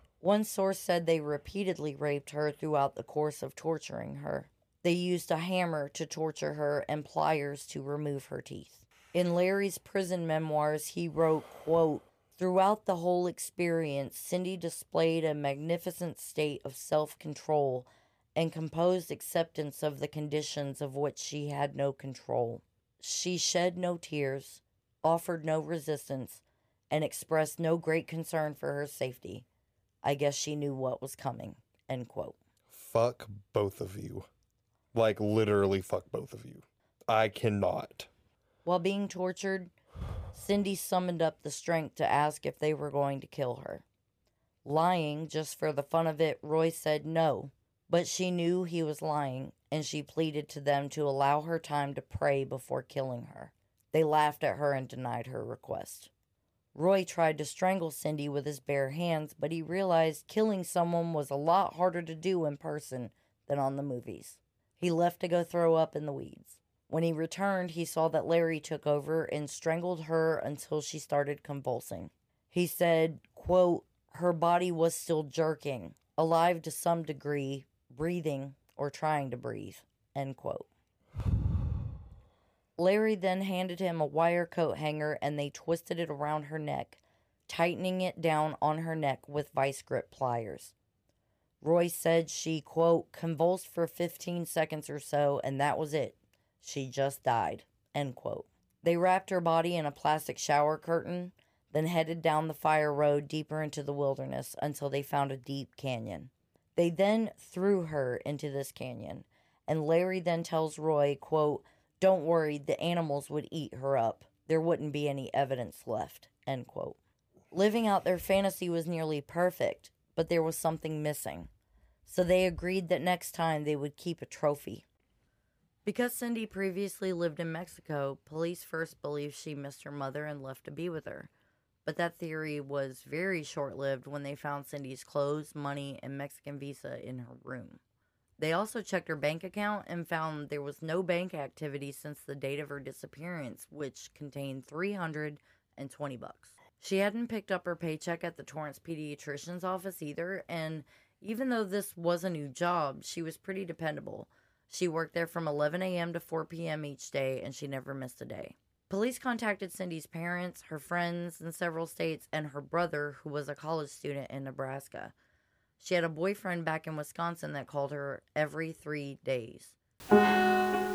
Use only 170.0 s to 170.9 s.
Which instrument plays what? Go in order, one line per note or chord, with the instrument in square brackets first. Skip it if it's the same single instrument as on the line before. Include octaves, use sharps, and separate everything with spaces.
[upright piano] G#3 [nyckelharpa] F#4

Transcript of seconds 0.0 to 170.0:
One source said they repeatedly raped her throughout the course of torturing her. They used a hammer to torture her and pliers to remove her teeth. In Larry's prison memoirs, he wrote, quote, Throughout the whole experience, Cindy displayed a magnificent state of self control and composed acceptance of the conditions of which she had no control. She shed no tears, offered no resistance, and expressed no great concern for her safety. I guess she knew what was coming. End quote. Fuck both of you. Like literally fuck both of you. I cannot. While being tortured, Cindy summoned up the strength to ask if they were going to kill her. Lying just for the fun of it, Roy said no, but she knew he was lying and she pleaded to them to allow her time to pray before killing her. They laughed at her and denied her request. Roy tried to strangle Cindy with his bare hands, but he realized killing someone was a lot harder to do in person than on the movies. He left to go throw up in the weeds. When he returned, he saw that Larry took over and strangled her until she started convulsing. He said, quote, her body was still jerking, alive to some degree, breathing or trying to breathe, end quote. Larry then handed him a wire coat hanger and they twisted it around her neck, tightening it down on her neck with vice grip pliers. Roy said she, quote, convulsed for 15 seconds or so, and that was it. She just died, end quote. They wrapped her body in a plastic shower curtain, then headed down the fire road deeper into the wilderness until they found a deep canyon. They then threw her into this canyon, and Larry then tells Roy, quote, don't worry, the animals would eat her up. There wouldn't be any evidence left, end quote. Living out their fantasy was nearly perfect, but there was something missing. So they agreed that next time they would keep a trophy. Because Cindy previously lived in Mexico, police first believed she missed her mother and left to be with her. But that theory was very short lived when they found Cindy's clothes, money, and Mexican visa in her room. They also checked her bank account and found there was no bank activity since the date of her disappearance, which contained 320 bucks. She hadn't picked up her paycheck at the Torrance pediatrician's office either, and even though this was a new job, she was pretty dependable. She worked there from 11 a.m. to 4 p.m. each day, and she never missed a day. Police contacted Cindy's parents, her friends in several states, and her brother, who was a college student in Nebraska. She had a boyfriend back in Wisconsin that called her every three days.